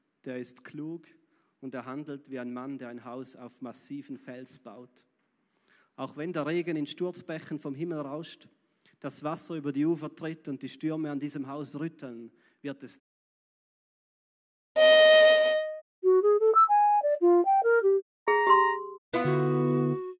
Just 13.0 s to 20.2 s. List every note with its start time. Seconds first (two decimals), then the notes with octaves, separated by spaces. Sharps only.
14.78 D#5
16.04 F#4
16.23 G#4
16.40 A4
16.55 E6
16.69 G#5
17.03 D5
17.21 F4
17.45 G5
17.64 A#4
17.83 G4
18.28 G#4 A#5
18.47 G4 C6
19.14 B3 E4 F4 F5
19.25 D3 F#4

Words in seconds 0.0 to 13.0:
der ist klug und er handelt wie ein Mann, der ein Haus auf massiven Fels baut. Auch wenn der Regen in Sturzbächen vom Himmel rauscht, das Wasser über die Ufer tritt und die Stürme an diesem Haus rütteln, wird es